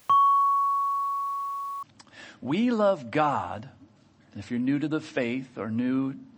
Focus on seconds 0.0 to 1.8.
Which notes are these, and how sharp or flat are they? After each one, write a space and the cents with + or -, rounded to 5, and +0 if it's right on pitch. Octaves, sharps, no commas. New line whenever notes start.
C#6 +10